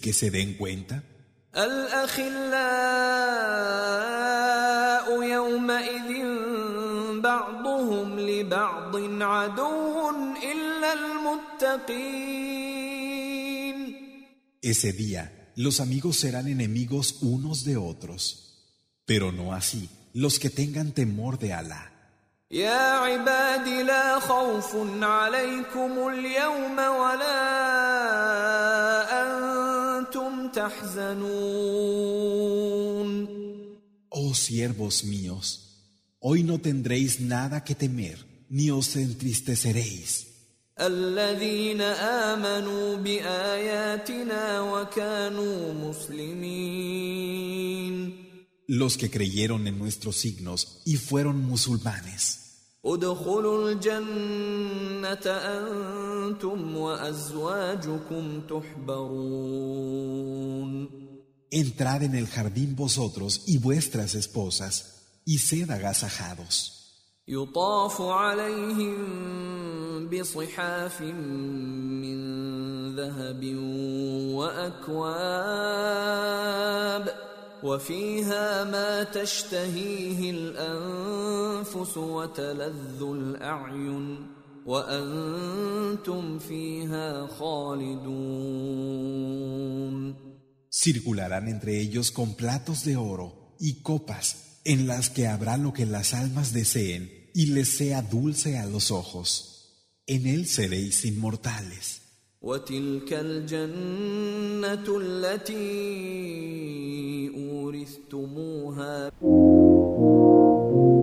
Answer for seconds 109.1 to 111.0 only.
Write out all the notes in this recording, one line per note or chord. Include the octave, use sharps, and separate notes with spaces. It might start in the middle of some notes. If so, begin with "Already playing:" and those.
F2 F3 C4 D#4
A#2 F3 A#3 D#4
C3 F3 A#3 F4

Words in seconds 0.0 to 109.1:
que se den cuenta? الأخلاء يومئذ بعضهم لبعض عدو إلا المتقين Ese día, los amigos serán enemigos unos de otros, pero no así los que tengan temor de Alá. يا عباد لا خوف عليكم اليوم ولا أنتم تحزنون Oh siervos míos, hoy no tendréis nada que temer, ni os entristeceréis. الذين آمنوا بآياتنا وكانوا مسلمين Los que creyeron en nuestros signos y fueron musulmanes. ادخلوا الجنة أنتم وأزواجكم تحبرون Entrad en el jardín vosotros y vuestras esposas, y sed agasajados. يطاف عليهم بصحاف من ذهب وأكواب وفيها ما تشتهيه الأنفس وتلذ الأعين وأنتم فيها خالدون Circularán entre ellos con platos de oro y copas en las que habrá lo que las almas deseen y les sea dulce a los ojos. En él seréis inmortales. وتلك الجنة التي أورثتموها